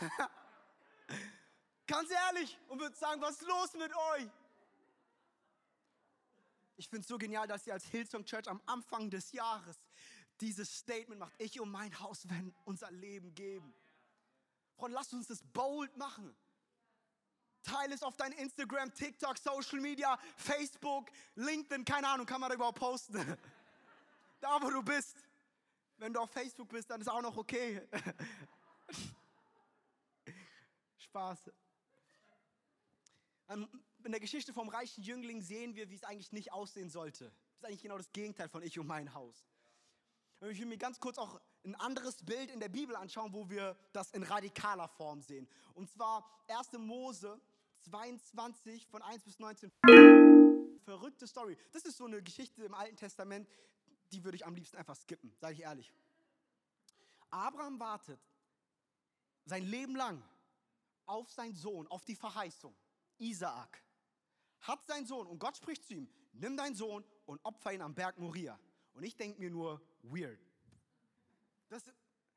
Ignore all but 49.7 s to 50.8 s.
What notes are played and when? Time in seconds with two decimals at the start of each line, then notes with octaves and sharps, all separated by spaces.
49.84 B3
49.88 A#4
49.92 E4
49.97 D4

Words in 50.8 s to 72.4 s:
Verrückte Story. Das ist so eine Geschichte im Alten Testament, die würde ich am liebsten einfach skippen, sage ich ehrlich. Abraham wartet sein Leben lang auf seinen Sohn, auf die Verheißung, Isaak. Hat seinen Sohn und Gott spricht zu ihm, nimm deinen Sohn und opfer ihn am Berg Moria. Und ich denke mir nur, weird. Das,